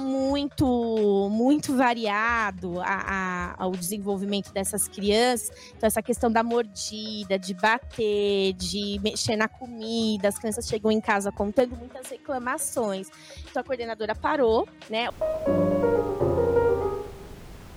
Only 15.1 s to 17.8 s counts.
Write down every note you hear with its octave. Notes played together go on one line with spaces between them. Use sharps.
D#5
D#5
G2 F3 C#5
C#5
C#5
A#4
G#4
G4
F2 C#3 F3 G#4
A#4
A#4
G4
G#4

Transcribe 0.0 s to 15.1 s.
muito muito variado a, a, o desenvolvimento dessas crianças. Então, essa questão da mordida, de bater, de mexer na comida, as crianças chegam em casa contando muitas reclamações. Então, a coordenadora parou, né,